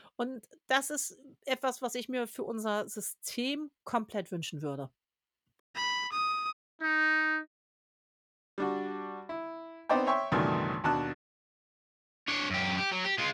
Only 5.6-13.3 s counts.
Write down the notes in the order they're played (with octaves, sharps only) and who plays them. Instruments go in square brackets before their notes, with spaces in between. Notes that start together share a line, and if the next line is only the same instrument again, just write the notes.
[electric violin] B5
D#6
[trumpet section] D#4
[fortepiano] G3 D4 F#4
E4
B3 C4 D#4 C5 D5 G5
C#5 E5 G5 C6 C#6
C#2 G2 B2 D#3 E3 A3
D#2 B2 D4 A5 F#6
[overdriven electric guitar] D4 C#5
F#2 G4
G4
F#3
G4
G#3 F4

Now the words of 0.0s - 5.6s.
Und das ist etwas, was ich mir für unser System komplett wünschen würde.